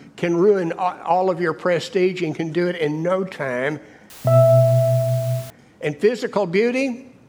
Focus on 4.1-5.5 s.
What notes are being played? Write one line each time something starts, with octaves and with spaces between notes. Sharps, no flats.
B2 E5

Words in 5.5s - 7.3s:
And physical beauty,